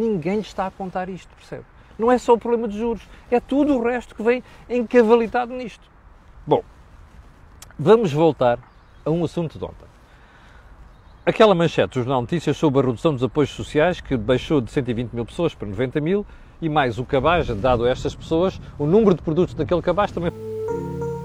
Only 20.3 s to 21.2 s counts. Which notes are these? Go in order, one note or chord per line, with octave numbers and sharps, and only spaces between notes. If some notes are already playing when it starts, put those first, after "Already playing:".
Already playing: G#2 E3 A3 A4
E2 C#3 F3 A#4
A#4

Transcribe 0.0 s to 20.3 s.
Ninguém está a contar isto, percebe? Não é só o problema de juros, é tudo o resto que vem encavalitado nisto. Bom, vamos voltar a um assunto de ontem. Aquela manchete do Jornal Notícias sobre a redução dos apoios sociais, que baixou de 120 mil pessoas para 90 mil, e mais o cabaz dado a estas pessoas, o número de produtos daquele cabaz também